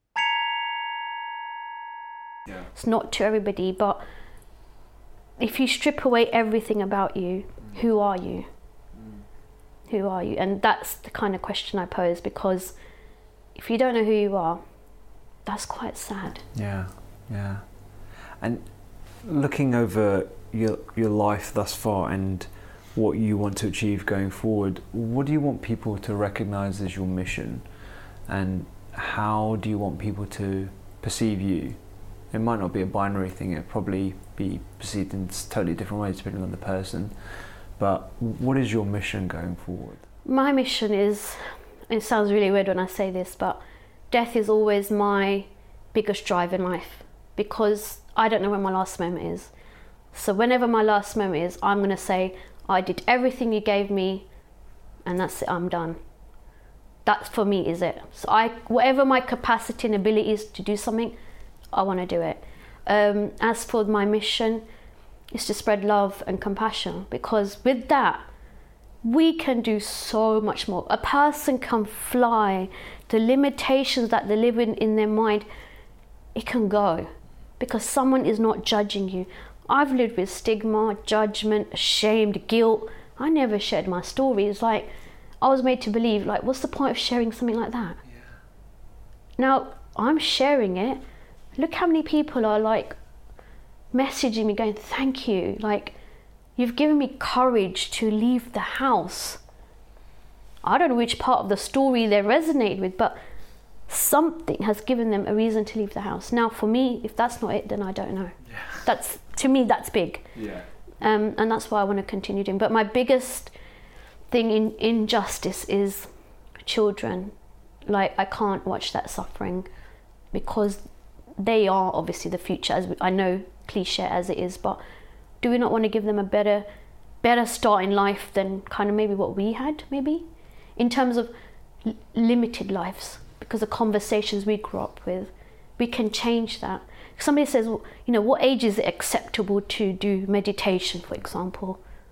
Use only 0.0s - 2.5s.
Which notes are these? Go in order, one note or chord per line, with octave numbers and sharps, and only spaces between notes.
A5 A#5 G#6 B6 C#7 F7